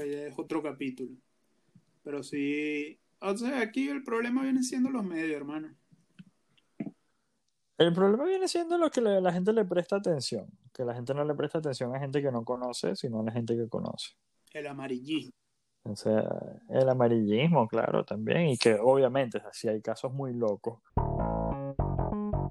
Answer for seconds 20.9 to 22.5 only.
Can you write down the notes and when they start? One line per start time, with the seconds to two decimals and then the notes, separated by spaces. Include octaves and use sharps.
20.97 D1
21.19 A1
21.51 C#3
21.79 F#1
21.98 E1
22.12 G#3
22.32 F#1